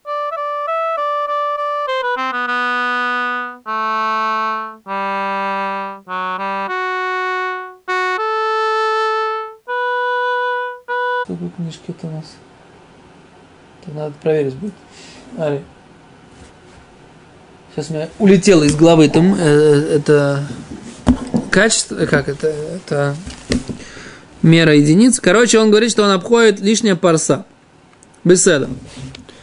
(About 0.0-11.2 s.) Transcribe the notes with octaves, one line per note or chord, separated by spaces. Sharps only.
D5
E5
D5
E5
D5
D5
D5
C5
B4
C4
B3
B3
A3
G3
F#3
G3
F#4
F#4
A4
B4
B4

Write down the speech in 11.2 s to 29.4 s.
какой книжки это у нас? Это надо проверить будет. Ари. Сейчас у меня улетело из головы там, э, это качество, как это, это мера единиц. Короче, он говорит, что он обходит лишняя парса. Беседа.